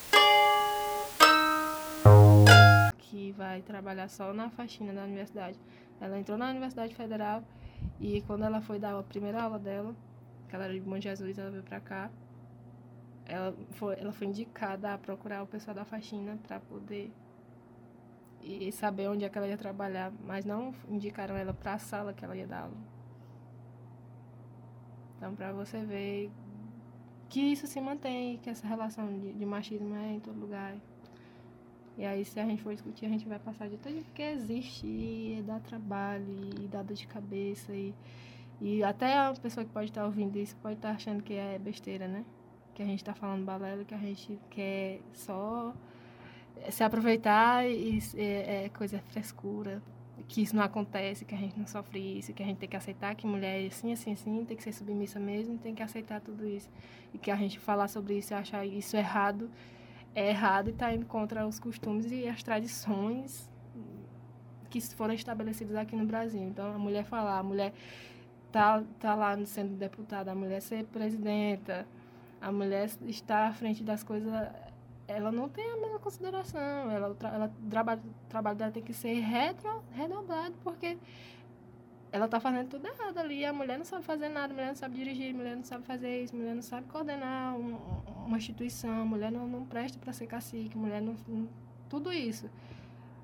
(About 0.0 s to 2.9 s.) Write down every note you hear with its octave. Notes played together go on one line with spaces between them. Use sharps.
G#4 D5
D#4 E6
G#2
F5 F#5 G#5